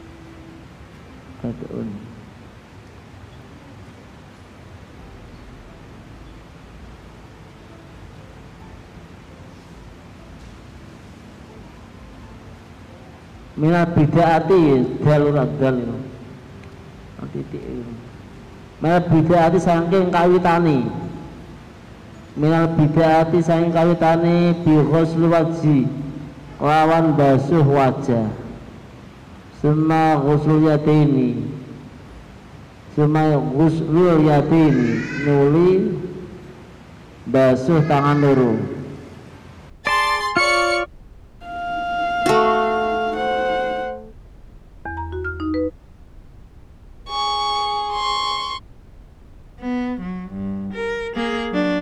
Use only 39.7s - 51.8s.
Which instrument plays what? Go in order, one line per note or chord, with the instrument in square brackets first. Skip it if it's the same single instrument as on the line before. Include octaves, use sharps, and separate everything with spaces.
[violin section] G#4 C6 A6 [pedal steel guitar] D5 A5
[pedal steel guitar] F4 C#5 [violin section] D5 C#6 C#7
[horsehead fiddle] F5
[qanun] A3 F#4
[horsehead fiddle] C5 F#5
[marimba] E2
A#5
F#4
F6
D#4
B4
[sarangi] G#4 [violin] C#6
[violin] C6 C#6
[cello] B3
F#3
G2
A#4
A#3 G#4
F#3 D4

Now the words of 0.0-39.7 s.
Badaun minal bid'ati dalur dal itu. Titik minal bid'ati saking kawitani minal bid'ati saking kawitani bi ghusl wajhi. Lawan basuh wajah. Suma ghusl yatini Suma ghusl yatini Nuli Basuh tangan loro.